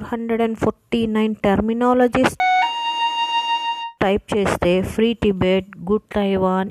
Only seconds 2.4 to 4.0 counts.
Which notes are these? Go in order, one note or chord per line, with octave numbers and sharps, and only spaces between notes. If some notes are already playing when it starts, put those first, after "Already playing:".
Already playing: F#5
A#5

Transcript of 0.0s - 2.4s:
hundred and forty nine terminologies